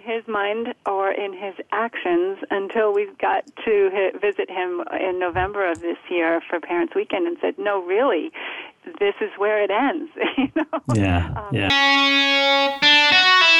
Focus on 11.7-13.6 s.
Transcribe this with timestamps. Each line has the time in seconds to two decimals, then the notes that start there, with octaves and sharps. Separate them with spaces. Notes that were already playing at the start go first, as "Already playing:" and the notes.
Already playing: C#4
12.83 D4
13.12 F#4
13.42 E4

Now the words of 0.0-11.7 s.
his mind or in his actions until we got to visit him in November of this year for Parents Weekend and said, "No, really, this is where it ends." you know, yeah, um, yeah.